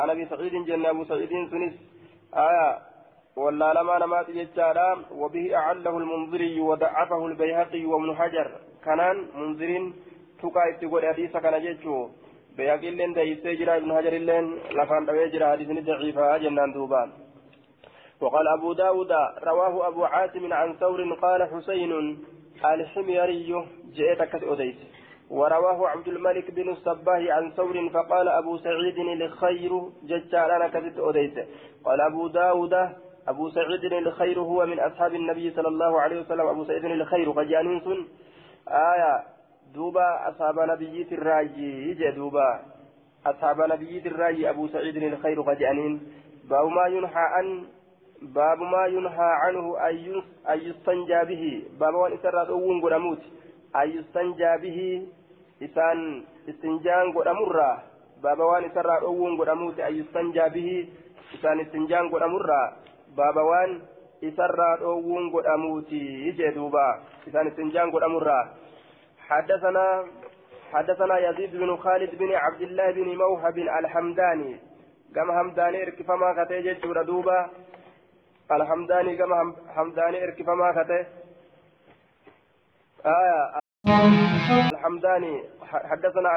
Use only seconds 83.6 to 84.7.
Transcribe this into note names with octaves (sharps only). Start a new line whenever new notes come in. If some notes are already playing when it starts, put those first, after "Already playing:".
E3 G#3
F3
E3
B3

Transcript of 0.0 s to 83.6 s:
an abi saciidin jenne abu saciidin sunis aya ولا لما نمات جتارا وبه أعله المنذري وضعفه البيهقي وابن حجر. كانان منذرين تقا اتقول حديث كان جتشو بيهقي لين دايسي جرا ابن حجر لين لفان دوي جرا حديث ضعيفة جنان دوبان وقال أبو داود رواه أبو عاصم عن ثور قال حسين الحميري جئتك أديس ورواه عبد الملك بن الصباه عن ثور فقال أبو سعيد الخير ججارانا كذت أديس قال أبو داود أبو سعيد الخير هو من أصحاب النبي صلى الله عليه وسلم. أبو سعيد الخير قجانين سن آية دوبا أصحاب نبي الراجي دوبا. أصحاب نبي الراجي أبو سعيد الخير قجانين باب ما ينحى عن باب ما ينهى عنه أن يستنجى به. باب أوون قرموت أن يستنجى به. استنجان قرمرة باب وان إسرى أوون قرموت أن يستنجى به إسان استنجان قرمرة baaba waan isarraa dhoowwuun godhamuuti jee duuba. Isaan istinjaan godhamurraa حدثنا يزيد بن خالد بن عبد الله بن موهب الحمداني كما همداني ارك فما كتي جتشور دوبا الحمداني كما همداني ارك فما كتي آية